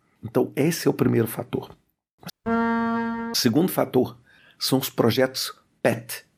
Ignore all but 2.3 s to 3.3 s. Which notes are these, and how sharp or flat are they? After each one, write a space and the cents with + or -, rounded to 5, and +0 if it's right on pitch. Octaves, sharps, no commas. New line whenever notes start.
A#3 -20